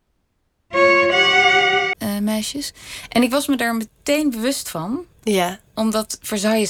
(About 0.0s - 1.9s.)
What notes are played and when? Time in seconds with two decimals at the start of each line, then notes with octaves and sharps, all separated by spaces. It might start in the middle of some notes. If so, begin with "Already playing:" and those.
0.72 F4 C#5
1.13 G4 F#5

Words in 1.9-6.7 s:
eh, meisjes. En ik was me daar meteen bewust van, Ja, omdat Versailles